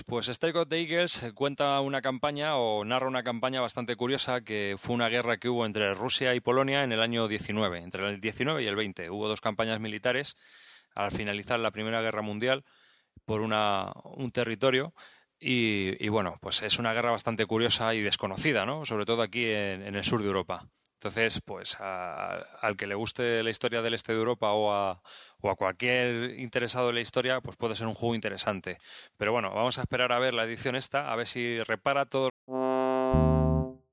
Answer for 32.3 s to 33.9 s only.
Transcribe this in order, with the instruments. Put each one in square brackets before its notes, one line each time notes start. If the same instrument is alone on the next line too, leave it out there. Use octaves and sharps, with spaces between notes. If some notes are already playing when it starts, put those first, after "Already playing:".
[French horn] C3
[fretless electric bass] D#2